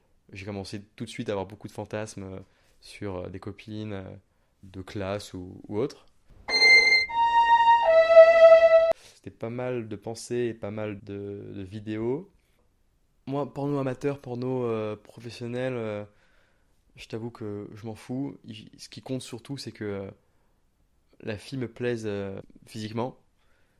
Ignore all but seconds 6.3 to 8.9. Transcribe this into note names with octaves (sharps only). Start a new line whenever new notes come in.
C7
A#5
E5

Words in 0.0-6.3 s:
j'ai commencé tout de suite à avoir beaucoup de fantasmes sur des copines de classe ou, ou autre.